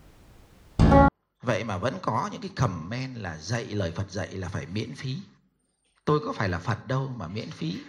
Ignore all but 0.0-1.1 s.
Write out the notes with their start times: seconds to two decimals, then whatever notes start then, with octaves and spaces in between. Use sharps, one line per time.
0.79 A1 D2
0.91 C#4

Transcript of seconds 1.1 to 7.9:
Vậy mà vẫn có những cái comment là dạy lời phật dạy là phải miễn phí. Tôi có phải là phật đâu mà miễn phí.